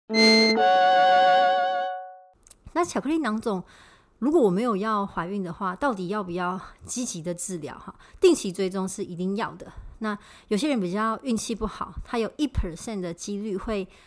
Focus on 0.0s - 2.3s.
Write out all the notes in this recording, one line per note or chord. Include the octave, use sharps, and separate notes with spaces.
A3 C7
C#5 F#5